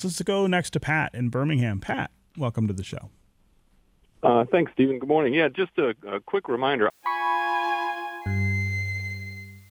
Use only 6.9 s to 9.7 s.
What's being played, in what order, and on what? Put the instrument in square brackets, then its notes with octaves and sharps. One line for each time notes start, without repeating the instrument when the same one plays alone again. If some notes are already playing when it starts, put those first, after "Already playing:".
[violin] F4 G#5 [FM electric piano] B5 C#6
[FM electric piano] G2 [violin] C7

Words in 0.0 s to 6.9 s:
Let's go next to Pat in Birmingham. Pat, welcome to the show. Uh, thanks, Stephen. Good morning. Yeah, just a, a, quick reminder.